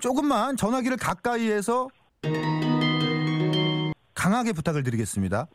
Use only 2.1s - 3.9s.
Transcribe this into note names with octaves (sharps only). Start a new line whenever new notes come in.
D#3 A#5
A#5
B5
B3 B5
C6
D#3 C6
C#6
F#3
C6